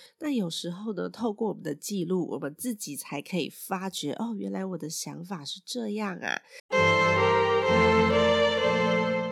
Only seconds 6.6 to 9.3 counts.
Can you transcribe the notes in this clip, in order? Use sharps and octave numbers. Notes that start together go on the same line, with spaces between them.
G2 E3 G3 A4 C5
G4 A#4
F2 E3 A3 A4 C5
A#4 D5
A#2 F3 A3 A4 C5